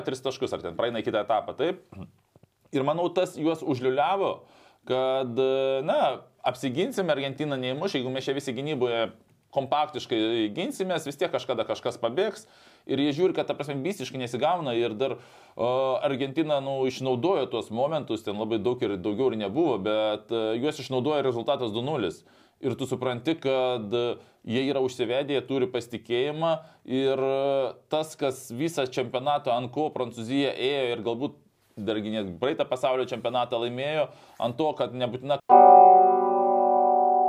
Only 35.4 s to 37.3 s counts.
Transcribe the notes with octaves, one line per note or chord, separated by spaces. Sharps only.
F#3 G3 B3